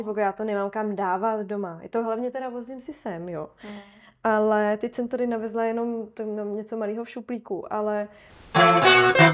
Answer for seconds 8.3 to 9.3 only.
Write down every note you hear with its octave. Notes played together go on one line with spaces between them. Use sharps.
E3 A3
A#2 F#4
D#3 C5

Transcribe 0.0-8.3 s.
Ty já to nemám kam dávat doma. Je to hlavně teda vozím si sem, jo. Mm. Ale teď jsem tady navezla jenom něco malého v šuplíku, ale